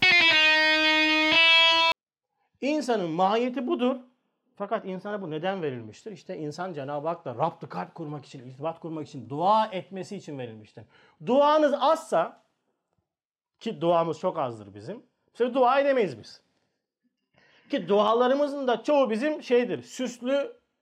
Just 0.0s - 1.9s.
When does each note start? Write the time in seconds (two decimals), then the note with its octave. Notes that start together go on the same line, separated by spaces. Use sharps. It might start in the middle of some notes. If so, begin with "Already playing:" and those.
0.03 F#4
0.12 F4
0.21 E4
0.31 D#4
1.32 E4